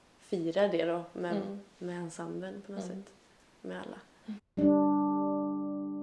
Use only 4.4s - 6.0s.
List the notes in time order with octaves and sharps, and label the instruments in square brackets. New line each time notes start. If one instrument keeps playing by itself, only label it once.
[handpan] G3 D4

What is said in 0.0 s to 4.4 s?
fira det då med, Mm. med ensemblen på något Mm. sätt. Med alla.